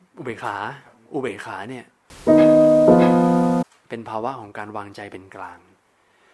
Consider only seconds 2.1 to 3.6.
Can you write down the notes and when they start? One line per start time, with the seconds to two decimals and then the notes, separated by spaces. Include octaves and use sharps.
2.27 D#3 B3 D#4
2.88 F3 B3 F4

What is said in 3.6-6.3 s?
เป็นภาวะของการวางใจเป็นกลาง